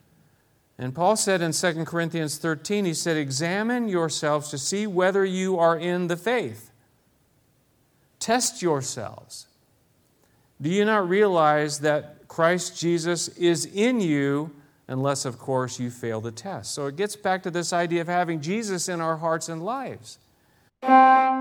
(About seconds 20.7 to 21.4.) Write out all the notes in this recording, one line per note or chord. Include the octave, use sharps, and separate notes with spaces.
C4